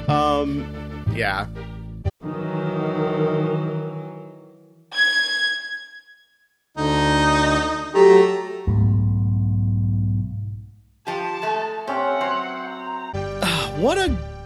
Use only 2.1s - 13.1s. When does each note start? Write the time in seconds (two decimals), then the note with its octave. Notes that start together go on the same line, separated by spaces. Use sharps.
2.25 D#3 E3 F#3
4.93 G#6
6.77 D2 D3 D#4
7.95 F#3 A3 G4 A#5
8.67 B1 G#2 A3
11.07 F3 G4 A5
11.42 G#3 A3
11.87 C4 C#4 G4 E5 F#5
12.21 F#3 C5
12.68 A#5